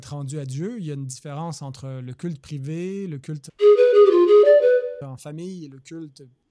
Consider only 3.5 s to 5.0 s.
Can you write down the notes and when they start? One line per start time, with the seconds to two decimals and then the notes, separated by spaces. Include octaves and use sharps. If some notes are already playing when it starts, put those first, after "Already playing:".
3.60 G#4
3.76 B4
3.93 G#4
4.05 G4
4.10 F4
4.27 G#4
4.44 D5
4.61 B4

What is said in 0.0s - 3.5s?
être rendu à Dieu. Il y a une différence entre le culte privé, le culte